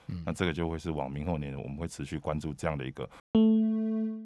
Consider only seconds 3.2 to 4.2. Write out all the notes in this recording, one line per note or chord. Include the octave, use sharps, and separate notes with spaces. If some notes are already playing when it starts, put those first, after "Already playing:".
A3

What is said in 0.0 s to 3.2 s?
嗯，那这个就会是往明后年我们会持续关注这样的一个